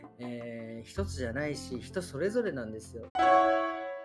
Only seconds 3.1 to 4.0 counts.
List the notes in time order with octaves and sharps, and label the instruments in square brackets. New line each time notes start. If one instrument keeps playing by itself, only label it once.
[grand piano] F#5
E4
C#5